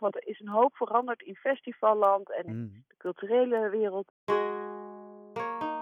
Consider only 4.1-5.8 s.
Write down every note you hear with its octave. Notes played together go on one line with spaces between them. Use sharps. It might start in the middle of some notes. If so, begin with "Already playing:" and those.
G#3 F#4 G#4 D#5
A#3 C#5
D#4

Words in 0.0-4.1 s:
Want er is een hoop veranderd in festivalland en in mm. de culturele wereld.